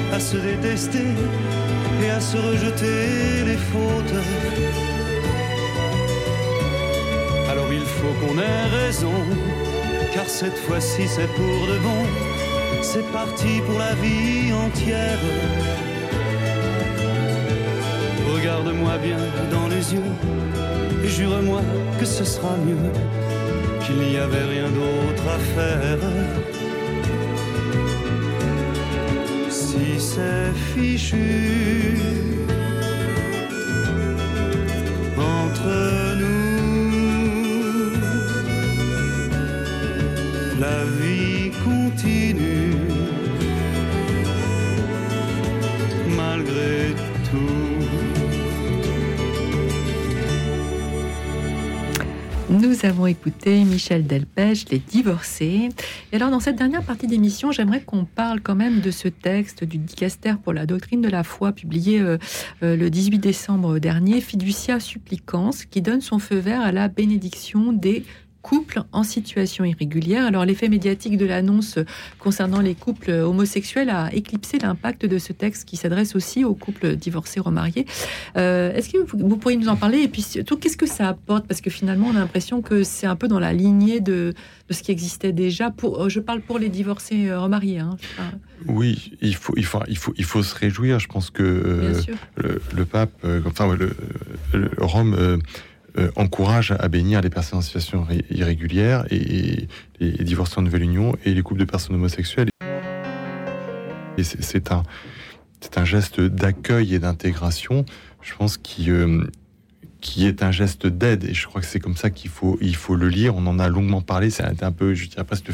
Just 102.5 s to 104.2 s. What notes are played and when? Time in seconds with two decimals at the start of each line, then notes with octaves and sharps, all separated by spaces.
102.60 C#3 F#3
102.82 C#3 F#3
103.04 C4
103.25 F#3
103.47 C5
103.68 A#3
103.82 C#3
103.90 D#3 A#3